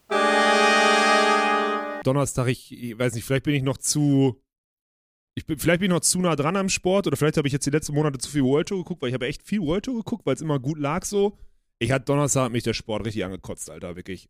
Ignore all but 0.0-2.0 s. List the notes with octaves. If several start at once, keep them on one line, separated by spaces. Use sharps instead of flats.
G#3 A3 D4 G4 G#4 D#5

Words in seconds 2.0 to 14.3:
Donnerstag, ich, ich weiß nicht, vielleicht bin ich noch zu, ich bin, vielleicht bin ich noch zu nah dran am Sport oder vielleicht habe ich jetzt die letzten Monate zu viel World Tour geguckt, weil ich habe echt viel World Tour geguckt, weil es immer gut lag so. Ich hatte Donnerstag hat mich der Sport richtig angekotzt, Alter, wirklich.